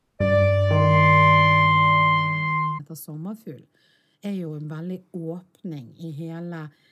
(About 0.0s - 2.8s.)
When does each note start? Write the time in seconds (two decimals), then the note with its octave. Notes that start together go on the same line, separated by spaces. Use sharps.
0.20 G2 D5
0.71 D#3 C6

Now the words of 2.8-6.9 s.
heter sommerfugl, er jo en veldig åpning i hele